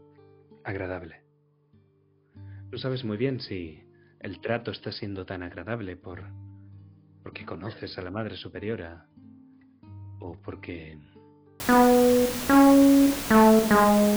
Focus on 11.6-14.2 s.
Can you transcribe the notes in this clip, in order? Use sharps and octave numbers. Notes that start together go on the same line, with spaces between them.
B3
C#4
A3
G#3